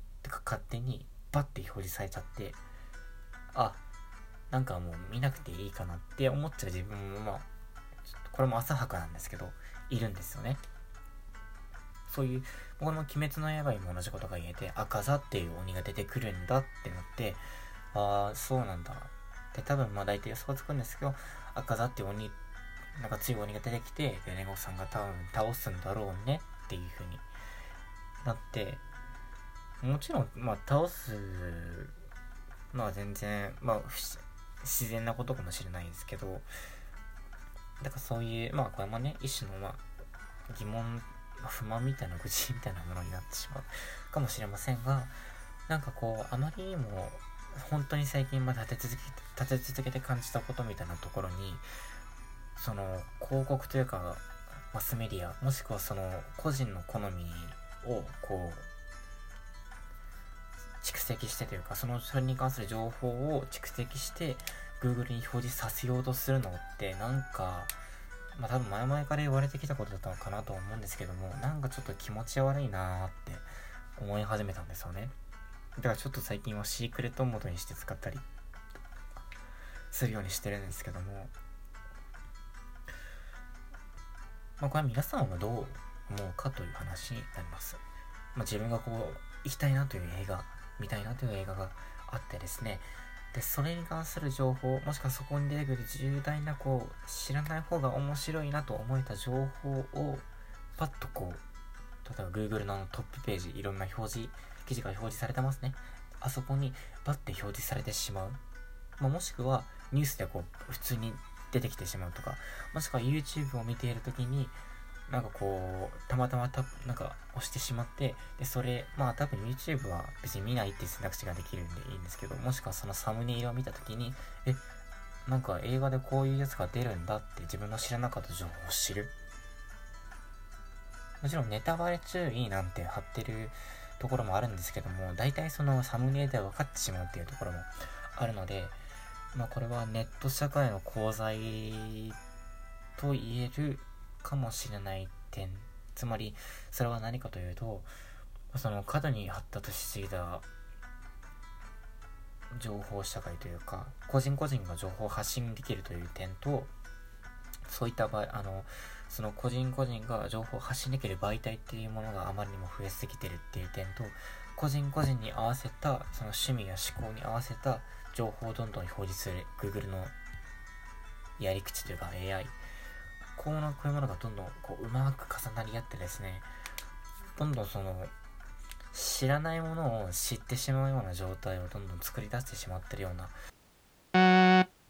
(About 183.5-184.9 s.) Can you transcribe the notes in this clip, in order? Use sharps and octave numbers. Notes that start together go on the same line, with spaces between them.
F#3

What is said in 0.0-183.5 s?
てか勝手にパッて表示されちゃって、あ、なんかもう見なくていいかなって思っちゃう自分もまあ、これも浅はかなんですけど、いるんですよね。そういう、僕の鬼滅の刃にも同じことが言えて、赤座っていう鬼が出てくるんだってなって、ああ、そうなんだ。で、多分まあ大体予想がつくんですけど、赤座っていう鬼、なんか強い鬼が出てきて、で、ネゴさんが多分倒すんだろうねっていう風になって、もちろん、まあ倒すのは全然、まあ自然なことかもしれないですけど、だからそういう、まあこれもね、一種のまあ疑問不満みたいな愚痴みたいなものになってしまうかもしれませんが、なんかこう、あまりにも本当に最近まで立て続けて、立て続けて感じたことみたいなところに、その広告というか、マスメディア、もしくはその個人の好みをこう、蓄積してというか、そのそれに関する情報を蓄積して、Google に表示させようとするのって、なんか、まあ多分前々から言われてきたことだったのかなと思うんですけども、なんかちょっと気持ち悪いなーって思い始めたんですよね。だからちょっと最近はシークレットモードにして使ったりするようにしてるんですけども、まあこれは皆さんはどう思うかという話になります。まあ自分がこう、行きたいなという映画、見たいなという映画があってですね、で、それに関する情報、もしくはそこに出てくる重大な、こう、知らない方が面白いなと思えた情報を、パッとこう、例えば Google のトップページ、いろんな表示、記事が表示されてますね。あそこにバッて表示されてしまう。まあ、もしくは、ニュースでこう、普通に出てきてしまうとか、もしくは YouTube を見ているときに、なんかこう、たまたまた、なんか押してしまって、で、それ、まあ多分 YouTube は別に見ないっていう選択肢ができるんでいいんですけど、もしくはそのサムネイルを見たときに、え、なんか映画でこういうやつが出るんだって自分の知らなかった情報を知る。もちろんネタバレ注意なんて貼ってるところもあるんですけども、大体そのサムネイルで分かってしまうっていうところもあるので、まあこれはネット社会の功罪と言えるかもしれない点。つまり、それは何かというと、その過度に発達しすぎた情報社会というか、個人個人が情報を発信できるという点と、そういった場合、あの、その個人個人が情報を発信できる媒体っていうものがあまりにも増えすぎてるっていう点と、個人個人に合わせた、その趣味や思考に合わせた 情報をどんどん表示する Google の やり口というか AI こうなこういうものがどんどんこううまく重なり合ってですねどんどんその知らないものを知ってしまうような状態をどんどん作り出してしまってるような